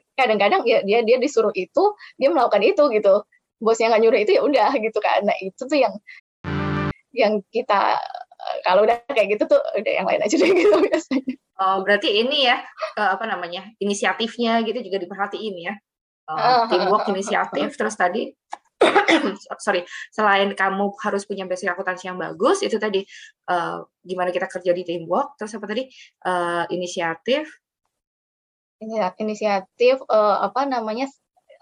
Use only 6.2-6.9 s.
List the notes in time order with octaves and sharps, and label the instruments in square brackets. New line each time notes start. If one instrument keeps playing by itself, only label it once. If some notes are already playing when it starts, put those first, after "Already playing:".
[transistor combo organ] F2 D3 G3